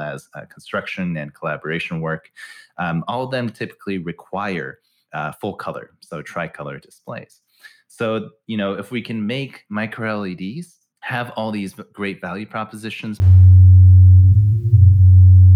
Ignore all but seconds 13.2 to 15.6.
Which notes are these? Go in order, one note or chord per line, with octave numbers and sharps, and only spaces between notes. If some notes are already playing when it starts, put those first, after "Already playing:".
Already playing: F#2
F#2
G#2
A#2
F#2
F#2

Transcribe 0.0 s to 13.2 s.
as uh, construction and collaboration work, um, all of them typically require uh, full color, so tricolor displays. So, you know, if we can make micro LEDs have all these great value propositions,